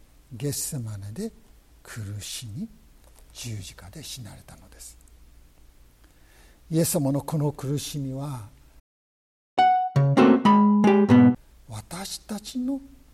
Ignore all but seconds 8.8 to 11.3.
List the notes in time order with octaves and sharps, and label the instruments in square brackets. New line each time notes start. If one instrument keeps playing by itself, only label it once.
[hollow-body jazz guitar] F#5
C#3
A3 A#3 C4 C#4 F#4 A4
G#3 B5
G#3 G4
G#2 B2 B3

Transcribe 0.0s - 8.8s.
ゲッセマネで苦しみ十字架で死なれたのです。イエス様のこの苦しみは